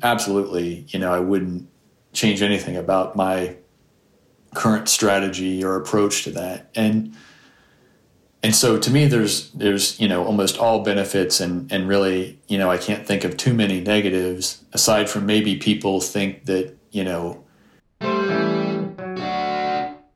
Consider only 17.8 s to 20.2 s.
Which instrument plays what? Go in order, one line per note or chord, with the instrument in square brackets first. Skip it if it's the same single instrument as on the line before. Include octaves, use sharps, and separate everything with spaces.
[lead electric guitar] G3 [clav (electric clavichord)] A3 C5
[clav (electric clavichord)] E3 A3 C#4
F#3
[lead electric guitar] D4 F#4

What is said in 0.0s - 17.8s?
absolutely, you know, I wouldn't change anything about my current strategy or approach to that. And and so to me there's there's you know almost all benefits and and really you know I can't think of too many negatives aside from maybe people think that you know